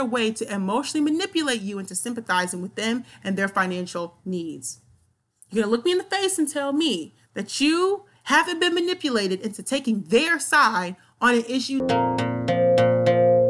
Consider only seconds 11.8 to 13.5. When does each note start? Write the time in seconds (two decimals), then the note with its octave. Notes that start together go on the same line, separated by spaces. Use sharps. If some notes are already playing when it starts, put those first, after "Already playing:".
Already playing: F2 D#3 C4
11.89 A#2 A#3
12.18 A#2
12.48 F3
12.78 A#2
13.06 F3